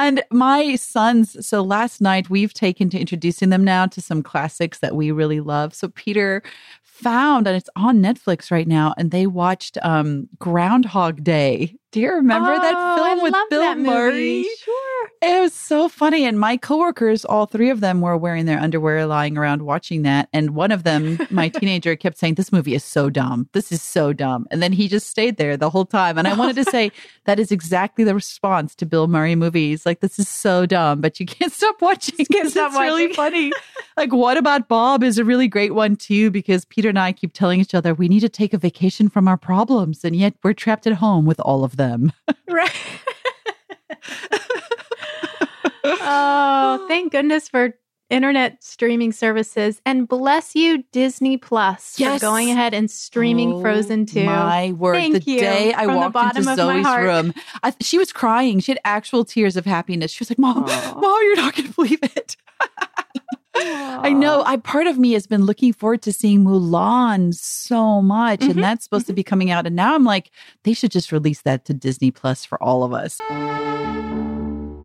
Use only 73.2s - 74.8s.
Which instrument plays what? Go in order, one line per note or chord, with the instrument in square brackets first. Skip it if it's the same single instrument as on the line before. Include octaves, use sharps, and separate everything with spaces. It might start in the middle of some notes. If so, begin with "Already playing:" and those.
Already playing: [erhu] A4
[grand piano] D3
D3
D2
D2
D2